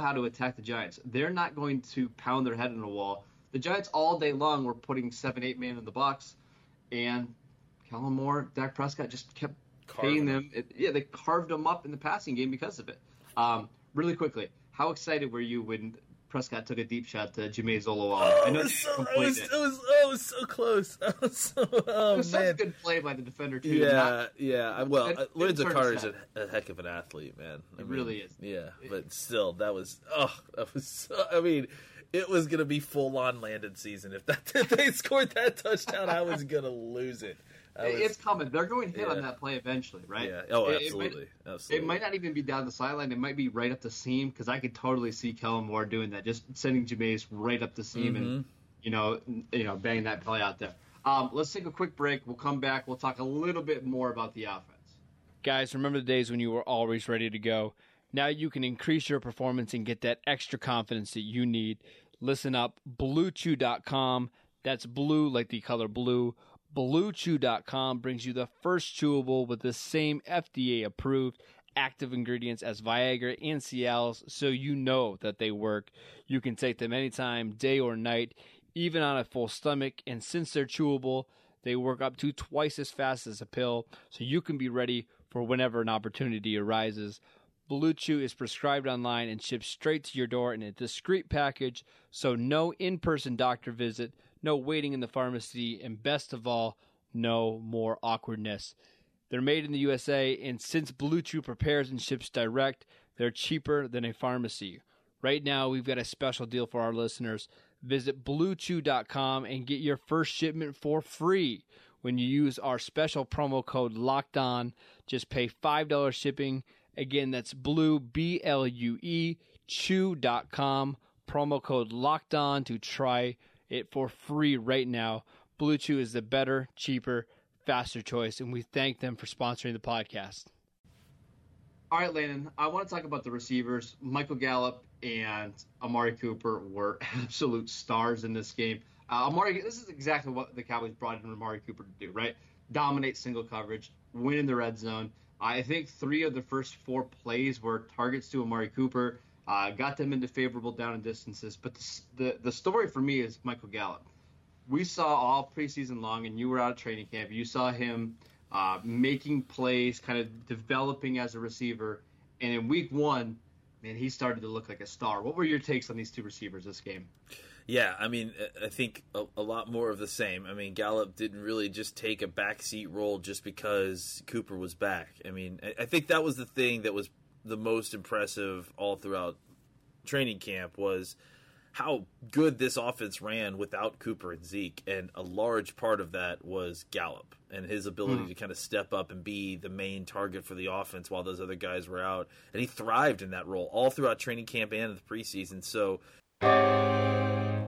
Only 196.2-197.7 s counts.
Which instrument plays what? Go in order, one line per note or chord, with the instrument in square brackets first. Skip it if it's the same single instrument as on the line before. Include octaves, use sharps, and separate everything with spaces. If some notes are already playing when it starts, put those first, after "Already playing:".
[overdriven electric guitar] G#2 [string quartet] C4 [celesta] G4 F#5 D6 [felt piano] C#5 D#5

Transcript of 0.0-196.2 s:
how to attack the Giants. They're not going to pound their head on a wall. The Giants all day long were putting seven, eight man in the box, and Kellen Moore, Dak Prescott just kept Carving paying them. them. It, yeah, they carved them up in the passing game because of it. Um, really quickly, how excited were you when Prescott took a deep shot to Jamize Olawale? I it know was so, it was, it. it was, oh, it was so close. I was so, oh It was such a good play by the defender too. Yeah, Not- yeah. Well, It- uh, Lorenzo turned Carter's his a, a heck of an athlete, man. I He really is. Yeah, but still, that was oh, that was. So, I mean, it was going to be full on landed season if that if they scored that touchdown. I was going to lose it. I was- it's coming. They're going to hit Yeah. on that play eventually, right? Yeah. Oh, It- it might- absolutely, absolutely. It might not even be down the sideline. It might be right up the seam because I could totally see Kellen Moore doing that, just sending Jamize right up the seam and Mm-hmm. you know, you know, bang that play out there. Um, let's take a quick break. We'll come back. We'll talk a little bit more about the offense. Guys, remember the days when you were always ready to go. Now you can increase your performance and get that extra confidence that you need. Listen up, bluechew.com. That's blue like the color blue. BlueChew.com brings you the first chewable with the same FDA approved active ingredients as Viagra and Cialis, so you know that they work. You can take them anytime, day or night, even on a full stomach. And since they're chewable, they work up to twice as fast as a pill, so you can be ready for whenever an opportunity arises. Blue Chew is prescribed online and shipped straight to your door in a discreet package, so no in person doctor visit, no waiting in the pharmacy, and best of all, no more awkwardness. They're made in the USA, and since Blue Chew prepares and ships direct, they're cheaper than a pharmacy. Right now, we've got a special deal for our listeners. Visit bluechew.com and get your first shipment for free when you use our special promo code locked on. Just pay $5 shipping. Again, that's blue, B L U E, chew.com. Promo code locked on to try it for free right now. Blue Chew is the better, cheaper, faster choice, and we thank them for sponsoring the podcast. All right, Landon, I want to talk about the receivers. Michael Gallup and Amari Cooper were absolute stars in this game. Uh, Amari, this is exactly what the Cowboys brought in Amari Cooper to do, right? Dominate single coverage, win in the red zone. I think three of the first four plays were targets to Amari Cooper, uh, got them into favorable down and distances. But the, the the story for me is Michael Gallup. We saw all preseason long, and you were out of training camp. You saw him uh, making plays, kind of developing as a receiver. And in week one, man, he started to look like a star. What were your takes on these two receivers this game? Yeah, I mean, I- think a, a lot more of the same. I mean, Gallup didn't really just take a backseat role just because Cooper was back. I mean, I, I think that was the thing that was the most impressive all throughout training camp was how good this offense ran without Cooper and Zeke, and a large part of that was Gallup and his ability Hmm. to kind of step up and be the main target for the offense while those other guys were out, and he thrived in that role all throughout training camp and the preseason. So.